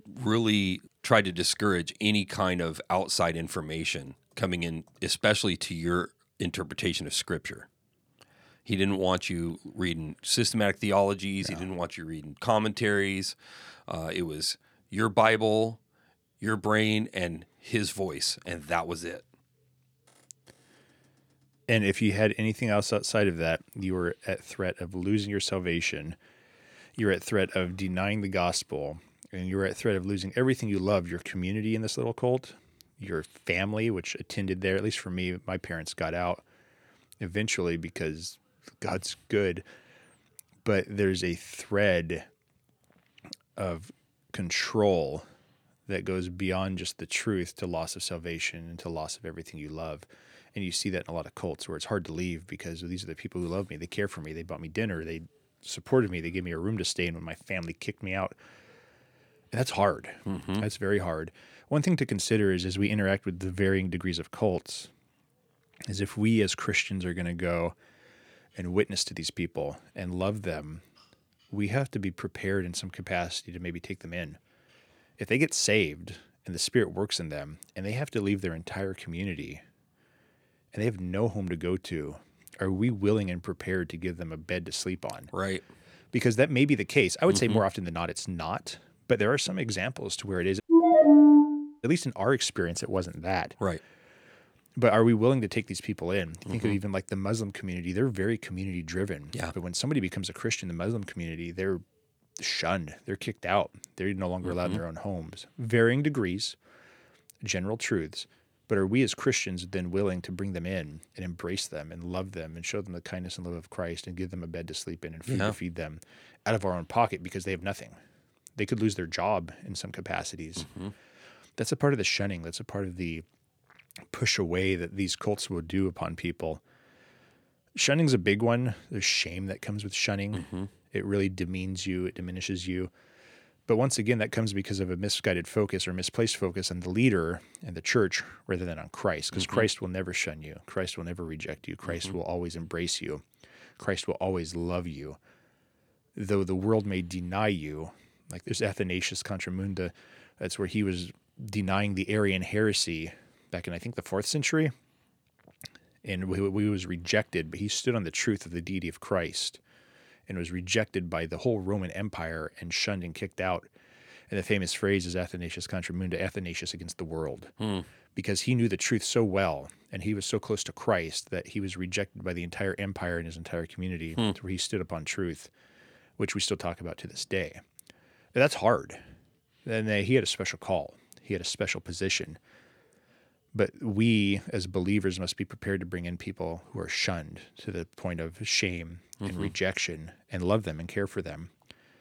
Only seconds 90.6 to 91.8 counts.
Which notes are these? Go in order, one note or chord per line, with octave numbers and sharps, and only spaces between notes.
E4
F5
D#5
D4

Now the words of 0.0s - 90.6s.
really tried to discourage any kind of outside information coming in, especially to your interpretation of scripture. He didn't want you reading systematic theologies. He didn't want you reading commentaries. Uh, it was your Bible, your brain, and his voice, and that was it. And if you had anything else outside of that, you were at threat of losing your salvation. You're at threat of denying the gospel, and you're at threat of losing everything you love, your community in this little cult, your family, which attended there. At least for me, my parents got out eventually because God's good. But there's a thread of control that goes beyond just the truth to loss of salvation and to loss of everything you love. And you see that in a lot of cults where it's hard to leave because these are the people who love me. They care for me. They bought me dinner. They supported me. They gave me a room to stay in when my family kicked me out. And that's hard. Mm-hmm. That's very hard. One thing to consider is as we interact with the varying degrees of cults, is if we as Christians are going to go and witness to these people and love them, we have to be prepared in some capacity to maybe take them in. If they get saved and the Spirit works in them and they have to leave their entire community and they have no home to go to, are we willing and prepared to give them a bed to sleep on? Right. because that may be the case. I would say mm-hmm. more often than not, it's not. But there are some examples to where it is.